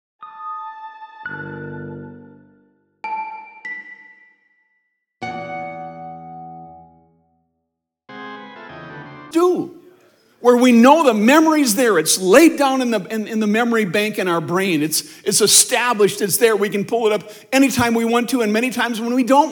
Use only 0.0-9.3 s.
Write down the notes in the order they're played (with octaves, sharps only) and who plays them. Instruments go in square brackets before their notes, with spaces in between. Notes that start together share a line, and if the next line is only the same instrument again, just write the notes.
[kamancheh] A5 [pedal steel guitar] D#6
[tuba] G1 [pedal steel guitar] A#4 F#6
[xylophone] A5
B6
[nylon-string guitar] E2 F#5
[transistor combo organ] C3 G#3 C4 G#4 C5 F#5
B4 G#5
B3 F4 A4 E5
E2 C#3 D#5 G5
D3 A3 B3 F#4
D4 C5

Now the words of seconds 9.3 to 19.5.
do where we know the memory's there. It's laid down in the, in, in, the memory bank in our brain. It's, it's established, it's there. We can pull it up anytime we want to and many times when we don't